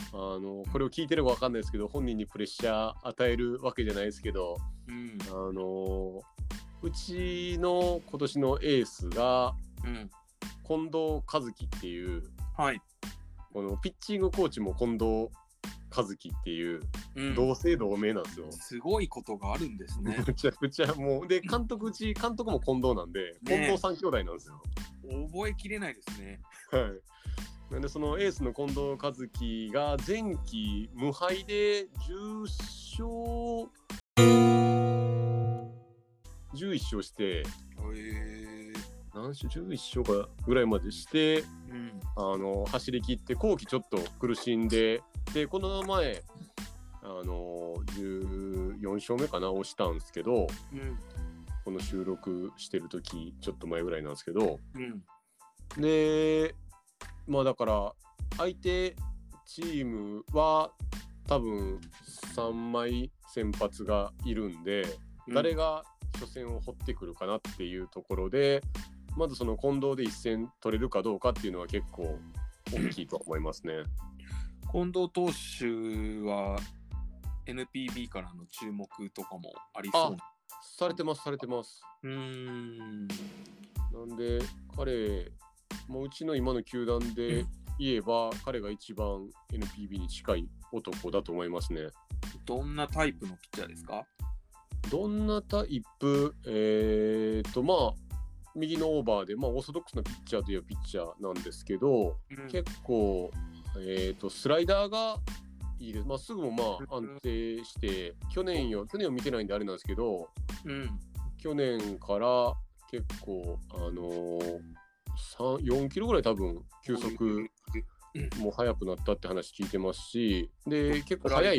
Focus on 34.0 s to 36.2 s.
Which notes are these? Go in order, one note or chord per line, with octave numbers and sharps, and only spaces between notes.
A#2 A#3 B3 F4